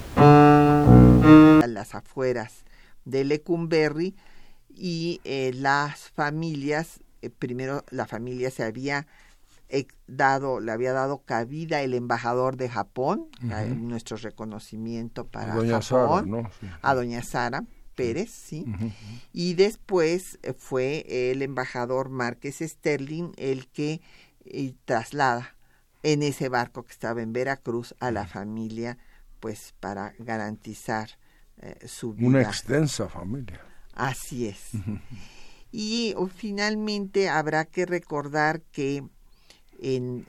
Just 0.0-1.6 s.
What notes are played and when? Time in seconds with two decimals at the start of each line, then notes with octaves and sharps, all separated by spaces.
0.17 D3
0.84 B1
1.24 D#3